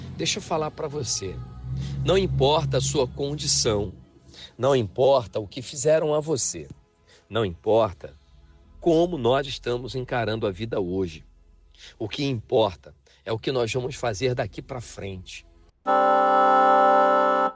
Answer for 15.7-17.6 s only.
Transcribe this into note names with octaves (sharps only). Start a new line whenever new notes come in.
G3 C4 D4 A4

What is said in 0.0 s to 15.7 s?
Deixa eu falar para você. Não importa a sua condição, não importa o que fizeram a você. Não importa como nós estamos encarando a vida hoje. O que importa é o que nós vamos fazer daqui para frente.